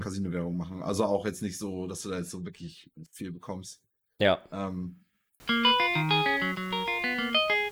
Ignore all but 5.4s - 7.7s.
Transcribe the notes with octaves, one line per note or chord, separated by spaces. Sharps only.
A#3
B4
F4
D#3
G#4
C#4
F#3
F#3
A#4
F4
B3
A#3
D#5
G#4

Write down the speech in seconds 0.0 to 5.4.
Casino-Währung machen. Also auch jetzt nicht so, dass du da jetzt so wirklich viel bekommst. ja. Ähm,